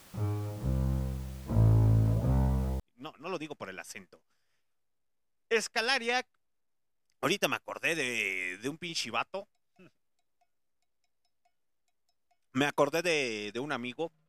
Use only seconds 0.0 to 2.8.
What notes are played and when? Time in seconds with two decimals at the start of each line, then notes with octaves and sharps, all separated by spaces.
0.16 G#2
0.60 C2
1.47 A1
2.21 C2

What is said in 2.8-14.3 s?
No, no lo digo por el acento. Escalaria. Ahorita me acordé de, de un pinche vato. Me acordé de, de un amigo.